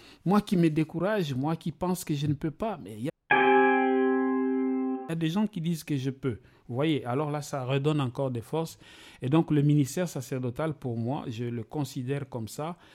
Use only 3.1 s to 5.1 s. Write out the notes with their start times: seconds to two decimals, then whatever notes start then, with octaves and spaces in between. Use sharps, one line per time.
3.31 C4 G4 G5 G#5